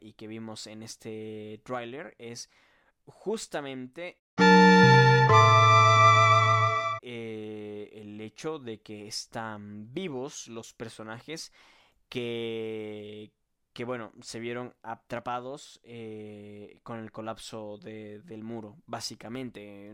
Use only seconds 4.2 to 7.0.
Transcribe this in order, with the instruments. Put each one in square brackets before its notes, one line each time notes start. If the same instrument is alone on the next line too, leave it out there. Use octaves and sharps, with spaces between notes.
[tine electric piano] F#3 D4 [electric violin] A#4 A5
[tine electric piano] C3
[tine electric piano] A2 A4 C6 [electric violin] E5 D6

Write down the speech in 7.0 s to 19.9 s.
eh, el hecho de que están vivos los personajes que, que bueno, se vieron atrapados eh, con el colapso del muro, básicamente.